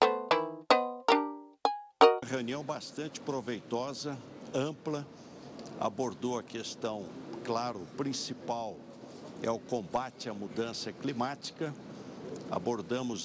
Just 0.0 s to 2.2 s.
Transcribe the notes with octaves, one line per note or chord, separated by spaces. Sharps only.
A3 B3 C5
D#3 E3 E4
B3 C5 D#5
D4 G4 A#4
G#5
F#4 A#4 D#5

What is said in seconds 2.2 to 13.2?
reunião bastante proveitosa, ampla, abordou a questão, claro, principal é o combate à mudança climática. Abordamos